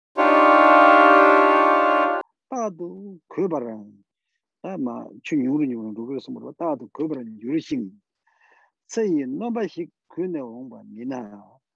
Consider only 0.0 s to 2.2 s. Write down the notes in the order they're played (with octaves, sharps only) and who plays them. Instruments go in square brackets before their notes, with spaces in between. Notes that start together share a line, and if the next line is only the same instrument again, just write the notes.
[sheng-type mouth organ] D4 D#4 F4 G4 C#5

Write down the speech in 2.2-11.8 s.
다도 그바랑 아마 중요한 요런 그거서 뭐 다도 그바랑 유르신 세이 넘바식 그네 온바 미나